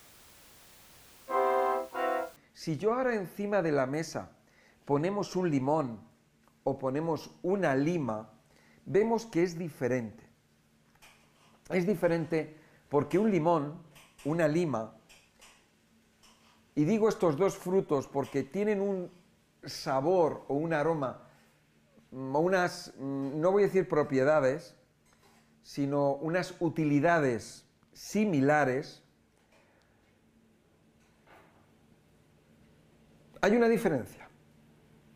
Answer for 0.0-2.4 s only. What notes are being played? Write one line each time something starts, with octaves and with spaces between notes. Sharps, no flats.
B3 C4 E4 G4 C5
C4 E4 F#4 B4 F5 A#5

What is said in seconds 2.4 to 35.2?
si yo ahora encima de la mesa ponemos un limón o ponemos una lima, vemos que es diferente. Es diferente porque un limón, una lima, y digo estos dos frutos porque tienen un sabor o un aroma, o unas, no voy a decir propiedades, sino unas utilidades similares, hay una diferencia.